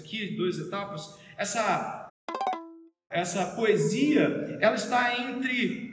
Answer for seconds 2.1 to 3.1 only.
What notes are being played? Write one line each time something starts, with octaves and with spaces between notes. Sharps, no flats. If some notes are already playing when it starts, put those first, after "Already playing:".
E4
C5
G5
F#5
E4